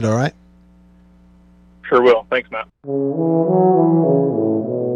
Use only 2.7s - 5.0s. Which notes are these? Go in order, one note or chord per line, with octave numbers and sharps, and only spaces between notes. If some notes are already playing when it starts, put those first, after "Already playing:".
C#3
E3
F#3
E3
C#3
A2
B2